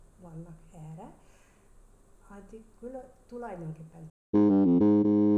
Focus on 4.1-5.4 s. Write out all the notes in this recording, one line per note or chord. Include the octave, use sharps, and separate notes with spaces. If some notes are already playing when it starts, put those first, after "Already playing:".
G#2
G2
F2
G#2
G#2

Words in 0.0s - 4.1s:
vannak erre, addig tulajdonképpen